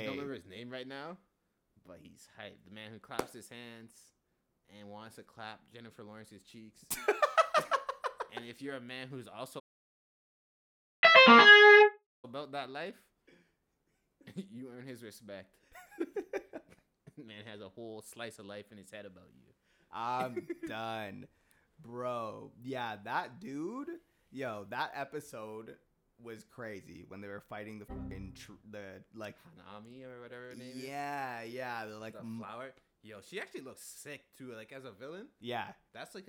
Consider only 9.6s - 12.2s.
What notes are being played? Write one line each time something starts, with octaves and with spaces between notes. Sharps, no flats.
E5
C5
A#3
G#4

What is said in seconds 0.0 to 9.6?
I don't remember his name right now, but he's hype. The man who claps his hands and wants to clap Jennifer Lawrence's cheeks. and if you're a man who's also